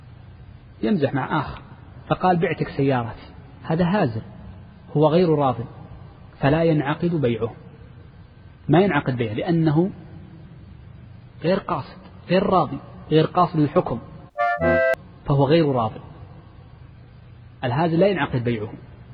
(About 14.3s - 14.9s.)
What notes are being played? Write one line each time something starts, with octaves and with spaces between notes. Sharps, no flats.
D5 F5
F2 E3 B3 F4 C5 E5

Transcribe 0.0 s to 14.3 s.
يمزح مع آخر فقال بعتك سيارتي هذا هازل هو غير راض فلا ينعقد بيعه. ما ينعقد بيعه لأنه غير قاصد غير راضي غير قاصد الحكم